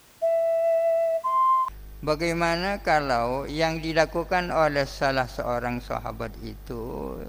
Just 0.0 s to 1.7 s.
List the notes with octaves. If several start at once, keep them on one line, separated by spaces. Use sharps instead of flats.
E5
C6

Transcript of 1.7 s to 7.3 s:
Bagaimana kalau yang dilakukan oleh salah seorang sahabat itu